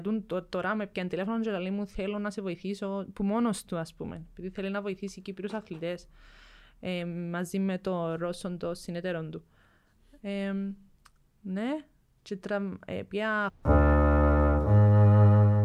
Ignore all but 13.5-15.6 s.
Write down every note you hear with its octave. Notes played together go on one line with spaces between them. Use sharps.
D2
G#2